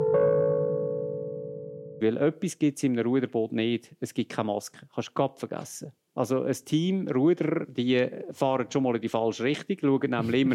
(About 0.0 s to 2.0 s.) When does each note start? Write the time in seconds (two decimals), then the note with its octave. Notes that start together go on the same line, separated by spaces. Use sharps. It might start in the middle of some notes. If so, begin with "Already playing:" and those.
Already playing: A4 B4
0.14 B4 C#5